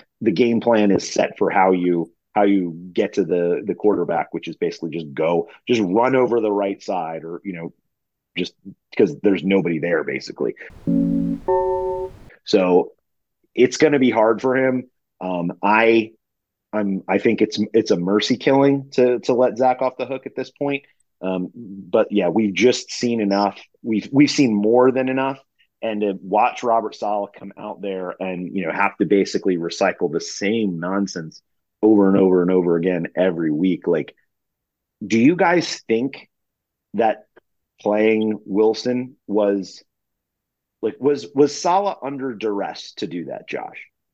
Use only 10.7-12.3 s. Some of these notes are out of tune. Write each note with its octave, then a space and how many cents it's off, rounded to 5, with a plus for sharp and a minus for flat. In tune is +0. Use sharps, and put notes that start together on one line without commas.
F3 -5 A#3 -10 C#4 +0
F#4 +30 C#5 -25 A5 +40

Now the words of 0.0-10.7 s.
the game plan is set for how you how you get to the the quarterback, which is basically just go, just run over the right side, or you know, just because there's nobody there basically.